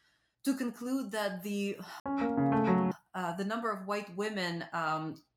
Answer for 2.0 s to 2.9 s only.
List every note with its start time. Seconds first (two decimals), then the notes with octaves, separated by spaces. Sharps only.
2.06 C#4
2.21 A#3
2.37 C#3
2.52 A3
2.67 F#3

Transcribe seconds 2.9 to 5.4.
uh, the number of white women um,